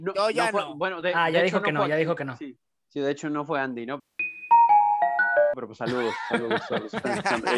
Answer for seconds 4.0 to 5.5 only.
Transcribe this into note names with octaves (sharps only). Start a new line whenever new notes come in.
D#7
A#5
G#5
F5
F#6
D5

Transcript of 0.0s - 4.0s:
no, Yo ya fue- no. Bueno, de, Ah, ya de dijo hecho que no, fue ya dijo que no. Sí, sí, de hecho no fue Andy, ¿no?